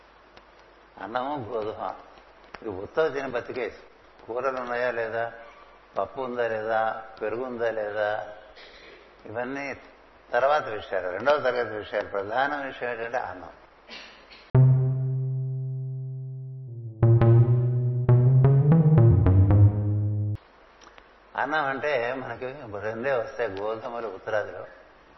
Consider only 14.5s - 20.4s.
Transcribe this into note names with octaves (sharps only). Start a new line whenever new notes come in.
C3
A#2
A2
A#2
A#2
B2
B2
C3
C#3
D3
E3
D#3
A#2
F2
F#2
F#2
G2
G#2